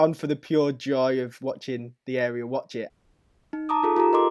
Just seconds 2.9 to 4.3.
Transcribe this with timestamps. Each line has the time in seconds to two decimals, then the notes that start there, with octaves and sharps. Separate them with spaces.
3.53 D#4
3.69 A5 A#5 D6 D#6
3.83 D#4 F4 G#4 A4
3.97 F4 G4 A4 A#5
4.13 A#4 D#5 C6 D6